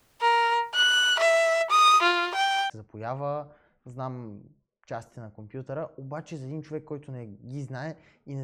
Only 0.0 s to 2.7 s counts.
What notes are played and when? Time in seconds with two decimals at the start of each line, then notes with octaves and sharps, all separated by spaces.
0.21 A#4
0.74 F#6
1.19 E5
1.70 D#6
2.02 F4
2.35 G5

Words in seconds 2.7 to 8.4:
се запоява, знам частите на компютъра, обаче за един човек, който не ги знае и не